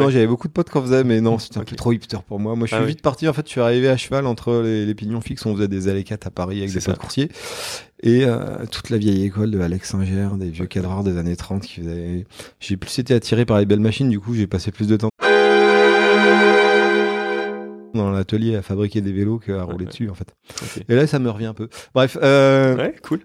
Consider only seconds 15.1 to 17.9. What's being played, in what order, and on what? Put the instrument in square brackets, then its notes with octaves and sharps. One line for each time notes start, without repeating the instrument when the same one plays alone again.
[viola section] G#3 F4 B4 G5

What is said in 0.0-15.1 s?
non, j'avais beaucoup de potes qui en faisaient, mais non, c'était un peu trop hipster pour moi. Moi, je suis ah vite oui. parti, en fait, je suis arrivé à cheval entre les, les pignons fixes, on faisait des allées 4 à Paris avec des potes coursiers. Et euh, toute la vieille école de Alex Singer, des vieux cadreurs des années 30 qui faisaient... J'ai plus été attiré par les belles machines, du coup, j'ai passé plus de temps